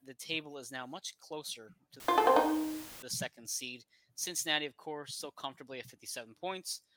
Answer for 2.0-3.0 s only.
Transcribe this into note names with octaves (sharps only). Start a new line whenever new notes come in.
F4
A4
C4
D#4